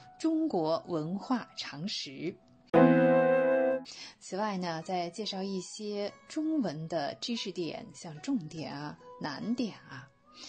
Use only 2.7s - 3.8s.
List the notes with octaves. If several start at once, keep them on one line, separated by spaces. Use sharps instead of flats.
E3 B3 C4 C5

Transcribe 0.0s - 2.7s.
中国文化常识。